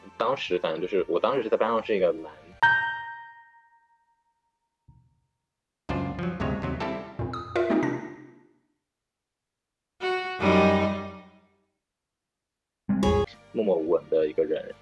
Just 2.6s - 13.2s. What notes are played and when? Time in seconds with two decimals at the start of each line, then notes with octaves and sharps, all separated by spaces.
2.63 A#5 G6
5.89 C#2 F#2 D4 F4 C5 D5
6.19 F3 F#3
6.40 D2 G2 C3 G#3 C#5
6.62 D#2 C3 F#3
6.80 G3 C4 E4 G4 A4
7.19 F2 A#2
7.33 D#6
7.56 F4 A#4 D5 E5
7.70 G#3 A#3 C4 D#4 F4 G4
7.83 C3 D4 A#6
10.01 F#4
10.39 F#2 G3 D#4
12.89 G3 G#3 C4
13.03 D1 G#1 E2 G#4 C#5 B5